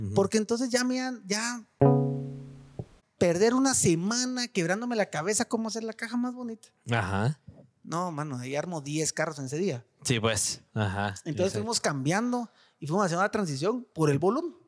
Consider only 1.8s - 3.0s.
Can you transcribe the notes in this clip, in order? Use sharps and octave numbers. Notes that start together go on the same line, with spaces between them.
C#3 B3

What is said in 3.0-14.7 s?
perder una semana quebrándome la cabeza cómo hacer la caja más bonita. Ajá. No, mano, ahí armo 10 carros en ese día. Sí, pues. Ajá. Entonces fuimos cambiando y fuimos haciendo la transición por el volumen.